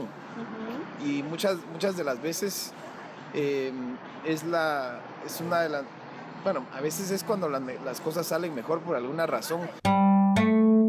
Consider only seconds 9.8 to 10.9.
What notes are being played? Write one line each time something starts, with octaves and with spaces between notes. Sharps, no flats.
G3
A3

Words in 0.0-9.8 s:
Uh -huh. Y muchas, muchas de las veces eh, es, la, es una de las... Bueno, a veces es cuando la, las cosas salen mejor por alguna razón.